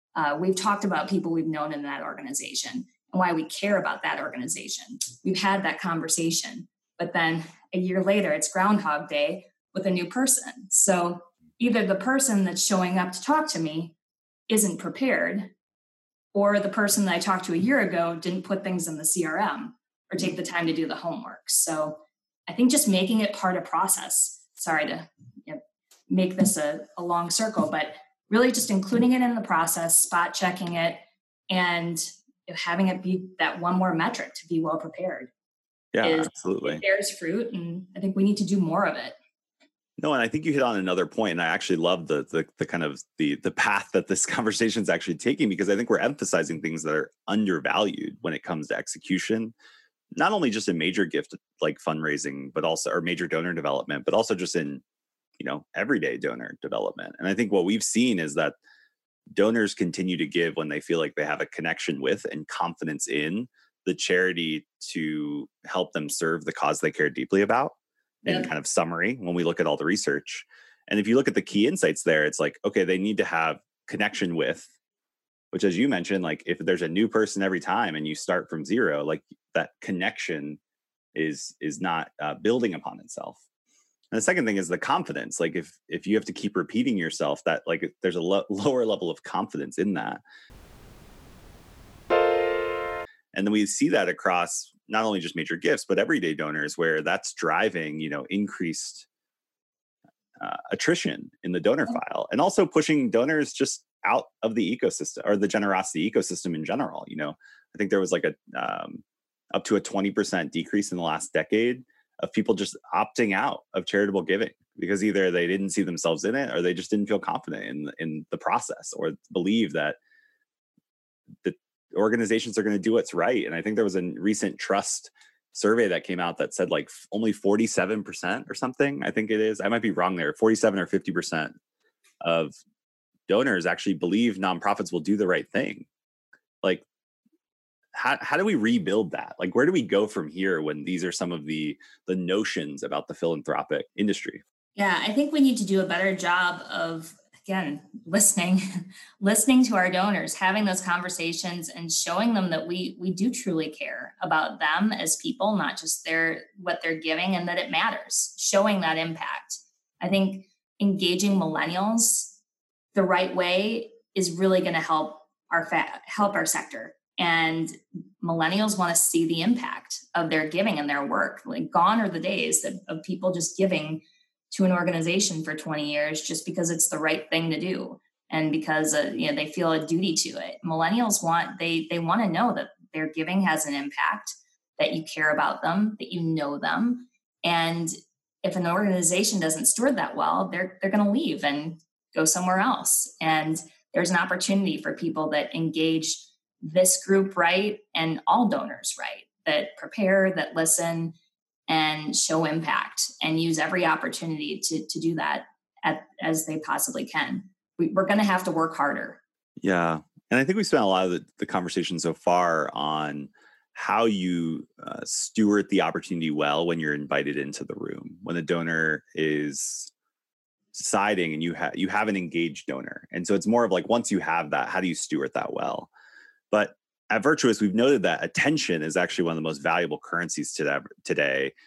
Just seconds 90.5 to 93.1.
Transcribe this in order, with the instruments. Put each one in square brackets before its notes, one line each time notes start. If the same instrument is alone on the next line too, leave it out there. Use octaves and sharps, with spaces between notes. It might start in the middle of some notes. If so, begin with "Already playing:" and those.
[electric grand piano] F4 A4 A#4 C5 D#5 F5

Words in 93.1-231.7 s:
And then we see that across not only just major gifts but everyday donors where that's driving you know increased uh, attrition in the donor file and also pushing donors just out of the ecosystem or the generosity ecosystem in general you know? I think there was like a um, up to a 20% decrease in the last decade of people just opting out of charitable giving because either they didn't see themselves in it or they just didn't feel confident in in the process or believe that the organizations are going to do what's right. And i think there was a recent trust survey that came out that said like only 47% or something i think it is. I might be wrong there. 47 or 50% of donors actually believe nonprofits will do the right thing. Like how, how do we rebuild that? Like where do we go from here when these are some of the the notions about the philanthropic industry? Yeah i think we need to do a better job of again listening listening to our donors having those conversations and showing them that we we do truly care about them as people not just their what they're giving and that it matters showing that impact. I think engaging millennials the right way is really going to help our fa- help our sector. And millennials want to see the impact of their giving and their work like gone are the days of, of people just giving to an organization for 20 years just because it's the right thing to do and because uh, you know they feel a duty to it. Millennials want they they want to know that their giving has an impact that you care about them that you know them. And if an organization doesn't steward that well they're they're going to leave and go somewhere else. And there's an opportunity for people that engage this group right and all donors right that prepare that listen and show impact and use every opportunity to, to do that at, as they possibly can. We, are going to have to work harder. Yeah. And I think we spent a lot of the, the conversation so far on how you uh, steward the opportunity well when you're invited into the room, when the donor is deciding and you have you have an engaged donor. And so it's more of like once you have that, how do you steward that well? But at Virtuous, we've noted that attention is actually one of the most valuable currencies today,